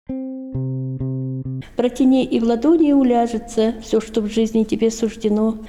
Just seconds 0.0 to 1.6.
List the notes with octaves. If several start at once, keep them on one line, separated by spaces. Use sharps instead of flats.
C4
C3
C3
C3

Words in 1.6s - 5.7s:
Протяни и в ладони уляжется все, что в жизни тебе суждено.